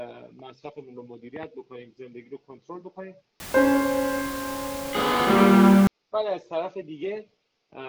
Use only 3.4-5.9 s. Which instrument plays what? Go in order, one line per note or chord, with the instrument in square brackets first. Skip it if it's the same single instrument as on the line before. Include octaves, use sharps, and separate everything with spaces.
[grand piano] C#4 C5
[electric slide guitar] D3 B3 G#4
[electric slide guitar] A#2 [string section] G3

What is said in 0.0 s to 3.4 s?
مصرفمون رو مدیریت بکنیم زندگی رو کنترل بکنیم.